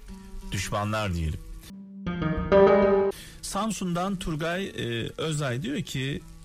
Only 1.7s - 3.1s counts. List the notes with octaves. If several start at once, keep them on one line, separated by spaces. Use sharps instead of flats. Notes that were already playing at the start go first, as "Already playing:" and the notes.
Already playing: G3
F3
D#3
F3
G3
G#3
G3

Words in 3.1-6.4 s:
Samsun'dan Turgay e, Özay diyor ki